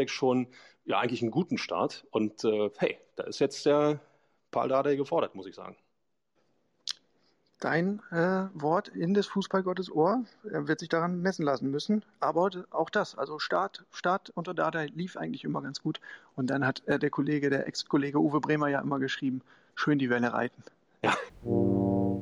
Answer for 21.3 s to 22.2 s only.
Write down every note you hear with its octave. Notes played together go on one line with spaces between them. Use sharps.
G2 A#2